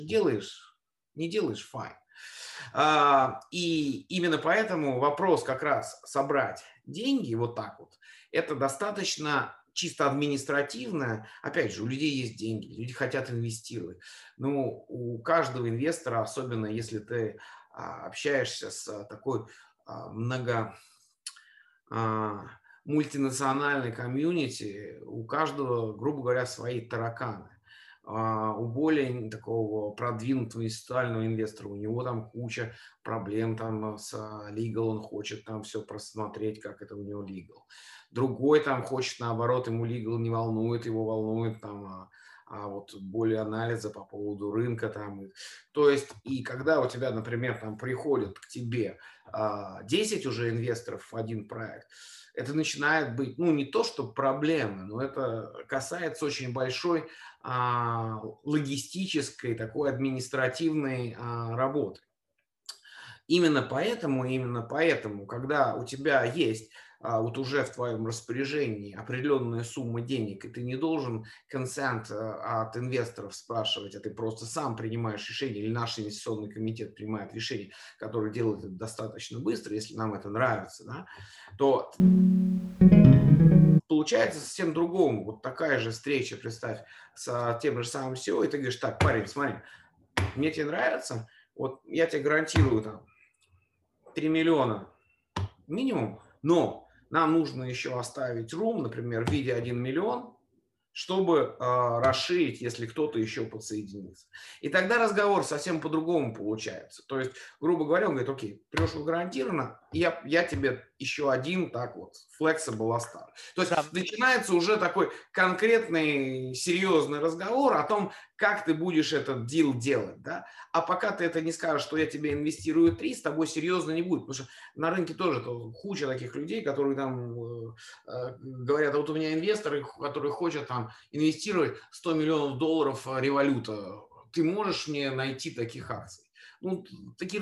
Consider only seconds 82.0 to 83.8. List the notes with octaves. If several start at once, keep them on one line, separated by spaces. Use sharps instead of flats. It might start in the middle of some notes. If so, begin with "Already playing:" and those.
Already playing: F#3 A3
F#3
E3 G#3
C3
C#3
D#3
E3
D#3 F#3